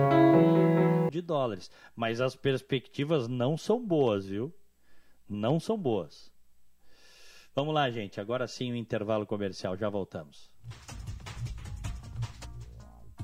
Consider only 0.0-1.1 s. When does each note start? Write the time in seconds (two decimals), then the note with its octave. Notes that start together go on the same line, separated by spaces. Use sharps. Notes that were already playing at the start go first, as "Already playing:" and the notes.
Already playing: C#3 C#4
0.11 E4
0.33 E3 F#3
0.55 F#3
0.77 F#3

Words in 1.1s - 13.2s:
de dólares. Mas as perspectivas não são boas, viu? Não são boas. Vamos lá, gente. Agora sim o intervalo comercial. Já voltamos.